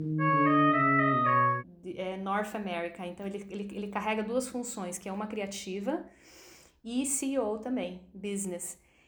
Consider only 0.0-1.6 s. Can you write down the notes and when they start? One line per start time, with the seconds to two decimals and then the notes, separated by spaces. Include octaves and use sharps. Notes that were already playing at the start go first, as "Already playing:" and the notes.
Already playing: D#3
0.19 C#5
0.32 D3
0.46 D#5
0.73 C#3 E5
0.99 D#5
1.13 B2
1.26 C#5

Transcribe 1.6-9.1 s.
de, é North America. Então ele, ele, ele carrega duas funções, que é uma criativa e CEO também, business.